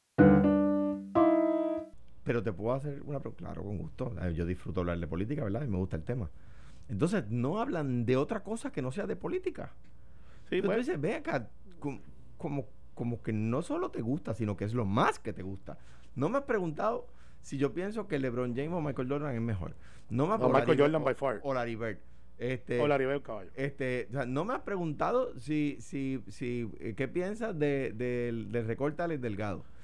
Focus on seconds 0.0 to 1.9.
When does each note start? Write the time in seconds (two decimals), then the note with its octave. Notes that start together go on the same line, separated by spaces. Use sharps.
0.18 D#2 D3 G3 B4 F#6
0.44 D4
1.15 D#4 E4 F5 C6 D6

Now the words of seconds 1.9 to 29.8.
pero te puedo hacer una pregunta, claro, con gusto, Eh, yo disfruto hablar de política, ¿verdad? Y me gusta el tema. Entonces, no hablan de otra cosa que no sea de política. Sí, Entonces, pues, dices, ve acá, com- como, como que no solo te gusta, sino que es lo más que te gusta. No me has preguntado si yo pienso que LeBron James o Michael Jordan es mejor. No me has No, Michael Larry- Jordan o- by far. O Larry Bird. Este, o la Ribera del Caballo. este, o sea, no me has preguntado si, si, si, eh, qué piensas de, del del recorte Alex Delgado.